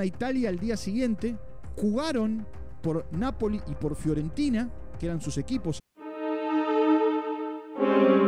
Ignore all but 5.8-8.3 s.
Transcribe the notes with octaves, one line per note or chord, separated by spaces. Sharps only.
D#4 A4
G3 G#3 C4 C#4 G4